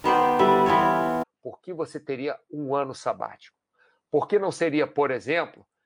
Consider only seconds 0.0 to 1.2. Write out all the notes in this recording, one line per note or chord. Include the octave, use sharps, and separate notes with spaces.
D#3 B3 C5 D5
D3 G3 E4
E3 B3 F4 C#5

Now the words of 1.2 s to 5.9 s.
Por que você teria um ano sabático? Por que não seria, por exemplo,